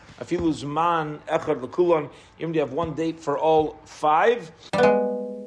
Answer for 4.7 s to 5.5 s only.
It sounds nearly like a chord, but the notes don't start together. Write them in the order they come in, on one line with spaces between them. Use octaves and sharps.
G3 B3 G#3